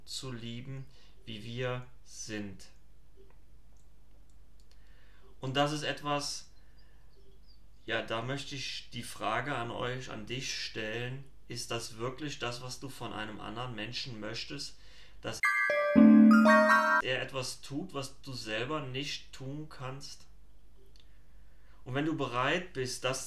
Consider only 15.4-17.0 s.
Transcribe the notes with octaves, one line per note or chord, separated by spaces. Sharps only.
D6 G6 G#6 B6 C7
D5
A3 C4 D4
D#6 F6
D#5 A#5 C#6 G6 A#6
B5 C#6 E6 F6 G6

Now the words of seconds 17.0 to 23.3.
er etwas tut, was du selber nicht tun kannst? Und wenn du bereit bist, das